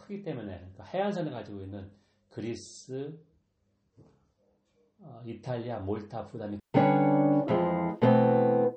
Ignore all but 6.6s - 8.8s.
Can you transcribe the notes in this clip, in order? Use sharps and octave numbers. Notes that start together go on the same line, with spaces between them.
D3 G3 C#4 D4 B4 C#5
F2 E3 F3 G#3
B2 E3 A3 B3 C4